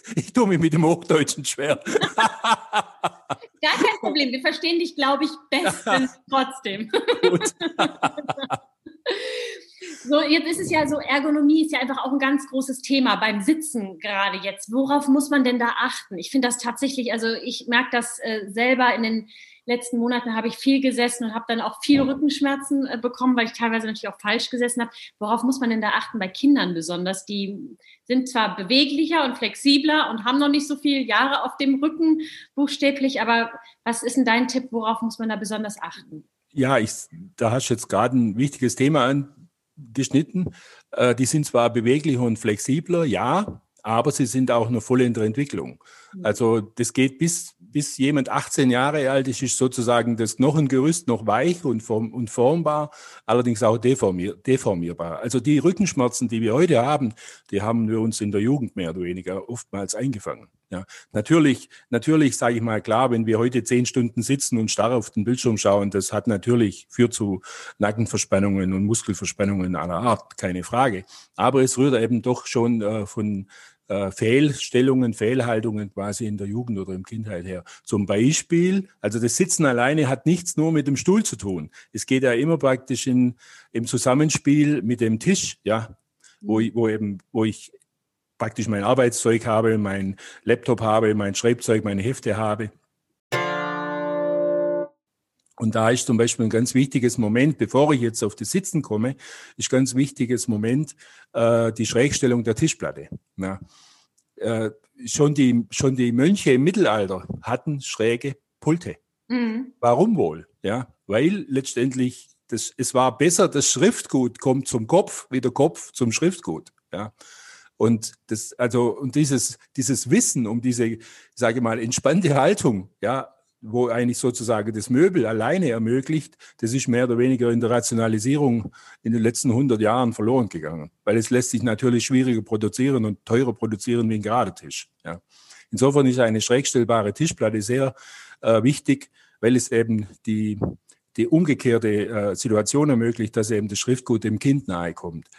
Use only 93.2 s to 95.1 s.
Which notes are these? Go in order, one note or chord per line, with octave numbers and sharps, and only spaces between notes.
D3 F3 D4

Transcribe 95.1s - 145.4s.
Und da ist zum Beispiel ein ganz wichtiges Moment, bevor ich jetzt auf das Sitzen komme, ist ganz wichtiges Moment äh, die Schrägstellung der Tischplatte. Ja. Äh, schon, die, schon die Mönche im Mittelalter hatten schräge Pulte. Mhm. Warum wohl? Ja, weil letztendlich das, es war besser, das Schriftgut kommt zum Kopf, wie der Kopf zum Schriftgut. Ja. Und das, also, und dieses, dieses Wissen um diese, sage mal, entspannte Haltung, ja, wo eigentlich sozusagen das Möbel alleine ermöglicht, das ist mehr oder weniger in der Rationalisierung in den letzten 100 Jahren verloren gegangen, weil es lässt sich natürlich schwieriger produzieren und teurer produzieren wie ein Geradetisch. Ja. Insofern ist eine schrägstellbare Tischplatte sehr äh, wichtig, weil es eben die, die umgekehrte äh, Situation ermöglicht, dass eben das Schriftgut dem Kind nahe kommt.